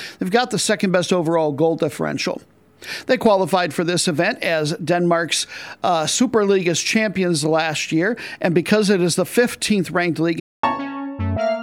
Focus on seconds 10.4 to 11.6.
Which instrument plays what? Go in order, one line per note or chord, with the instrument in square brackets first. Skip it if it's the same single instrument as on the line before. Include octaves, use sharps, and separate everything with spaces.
[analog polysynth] C#5 [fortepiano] A5 A#5 C#6
[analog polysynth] C#4
[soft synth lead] F#2 [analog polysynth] A3
[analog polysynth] A#3 F5 F6 [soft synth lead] E5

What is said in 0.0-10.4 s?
They've got the second best overall goal differential. They qualified for this event as Denmark's uh, Super League as champions last year, and because it is the 15th ranked league